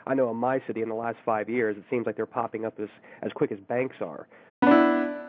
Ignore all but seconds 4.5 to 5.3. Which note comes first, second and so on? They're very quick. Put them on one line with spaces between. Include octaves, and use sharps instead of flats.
B3 D4 E4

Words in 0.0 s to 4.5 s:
I, I know in my city in the last five years, it seems like they're popping up as as quick as banks are.